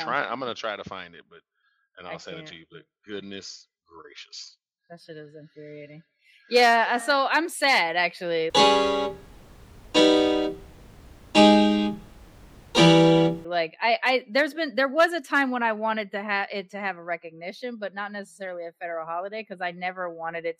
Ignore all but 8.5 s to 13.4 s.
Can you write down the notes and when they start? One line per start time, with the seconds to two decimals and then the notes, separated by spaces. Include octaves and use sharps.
8.55 G3 C#4 G#4 B4
9.95 G3 B3 D#4
11.35 G#3 D#4 G4
12.75 E3 G3 B3 G4 A#4